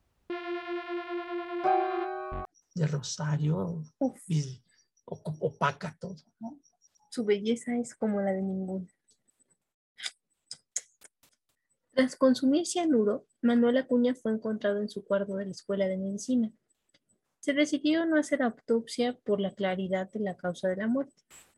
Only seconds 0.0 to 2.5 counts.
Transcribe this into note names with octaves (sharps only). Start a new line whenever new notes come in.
F4
F#4 D#5 G5
F#1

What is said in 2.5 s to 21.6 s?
de Rosario o- opaca todo, ¿no? su belleza es como la de ninguno. Tras consumir cianuro, Manuel Acuña fue encontrado en su cuarto de la Escuela de Medicina. Se decidió no hacer autopsia por la claridad de la causa de la muerte.